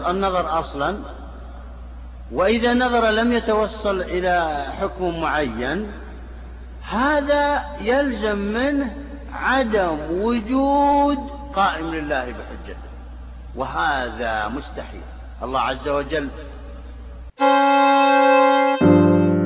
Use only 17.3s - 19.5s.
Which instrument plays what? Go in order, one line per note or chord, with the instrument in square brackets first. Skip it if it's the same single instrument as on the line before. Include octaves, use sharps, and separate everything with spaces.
[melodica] C#4 [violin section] C5
[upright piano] G2 F3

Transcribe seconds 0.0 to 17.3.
النظر أصلا وإذا نظر لم يتوصل إلى حكم معين هذا يلزم منه عدم وجود قائم لله بحجته. وهذا مستحيل. الله عز وجل